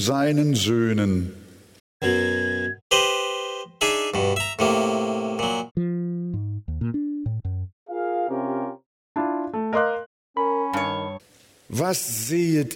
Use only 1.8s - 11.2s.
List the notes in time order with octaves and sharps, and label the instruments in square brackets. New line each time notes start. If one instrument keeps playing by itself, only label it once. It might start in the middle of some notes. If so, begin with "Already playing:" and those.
[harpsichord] F#2 B2 F#3 [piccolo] G#6
[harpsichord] G4 B4 C5 D#5
D4 D#4 G#4 E5
G2 B2
E5 A#5
A2 C3 A#3
A#2 F#3
[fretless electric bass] F3
G#2
D#2
A#2
D4
A2
F#2
[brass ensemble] F4 G#4 A#4 F5
C3 C4 C#4 F4 G4 A#4
[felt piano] D4 E4 F4
A3
A#4 D#5 F5 C6 D6 F#6
[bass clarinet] C#4 [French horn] A#4 [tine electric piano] B5
[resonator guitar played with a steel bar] G2 C#5 [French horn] D#3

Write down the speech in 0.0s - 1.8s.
seinen Söhnen,